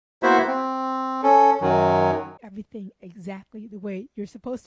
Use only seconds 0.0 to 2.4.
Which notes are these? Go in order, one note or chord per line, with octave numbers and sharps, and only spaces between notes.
A#3 B3 E4 F#4 C5 E5
C4
C#4 A4
F#2 D#3 F#3